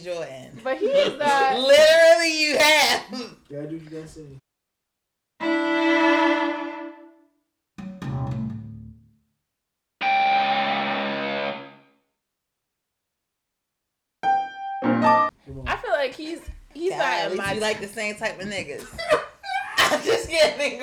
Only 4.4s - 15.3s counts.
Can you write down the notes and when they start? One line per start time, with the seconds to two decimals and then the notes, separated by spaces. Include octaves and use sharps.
5.41 D4 E4
7.78 F#3
8.02 D#1 C3
8.27 C2 A2
8.50 D1
10.01 C#2 G5
14.23 G5
14.82 G2 A#2 C4
15.02 D#5 A5 D6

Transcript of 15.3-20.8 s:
Come on. I feel like he's he's Kai, not at least my you like the same type of niggas. I'm just kidding.